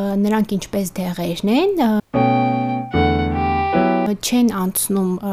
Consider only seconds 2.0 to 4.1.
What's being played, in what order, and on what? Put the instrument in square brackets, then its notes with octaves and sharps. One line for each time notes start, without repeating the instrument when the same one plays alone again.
[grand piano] B2 A3 C#4 [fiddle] G5
[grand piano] E2 D3 A3 [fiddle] F#5
[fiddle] G4
[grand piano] F#3 B3 E4 B4